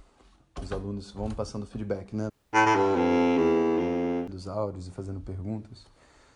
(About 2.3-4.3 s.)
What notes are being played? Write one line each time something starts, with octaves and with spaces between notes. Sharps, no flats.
A2
A2
G2
F2
E2
F2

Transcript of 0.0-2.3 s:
os alunos vão passando feedback, né?